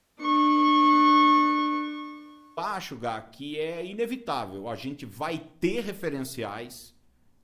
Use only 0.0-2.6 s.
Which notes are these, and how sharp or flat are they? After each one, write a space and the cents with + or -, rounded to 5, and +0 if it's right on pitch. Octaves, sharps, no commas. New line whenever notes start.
D4 +25 C#6 -25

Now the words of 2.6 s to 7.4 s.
acho, Gá, que é inevitável. A gente vai ter referenciais